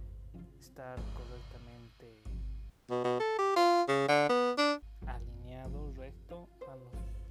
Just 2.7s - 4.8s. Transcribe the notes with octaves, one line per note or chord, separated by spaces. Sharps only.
B2
B2
A4
G4
F4
C#3
D3
B3
D4